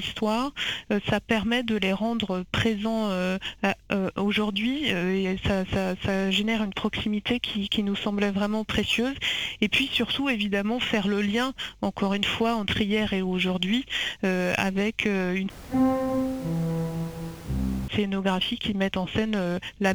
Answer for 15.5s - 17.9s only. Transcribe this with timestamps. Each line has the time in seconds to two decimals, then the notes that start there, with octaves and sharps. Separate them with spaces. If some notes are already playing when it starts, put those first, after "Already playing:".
15.72 C4
16.41 E3
17.45 C2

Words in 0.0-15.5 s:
histoire, euh, ça permet de les rendre présents euh, aujourd'hui, et ça, génère une proximité qui, qui, nous semblait vraiment précieuse, et puis surtout évidemment faire le lien, encore une fois, entre hier et aujourd'hui, avec une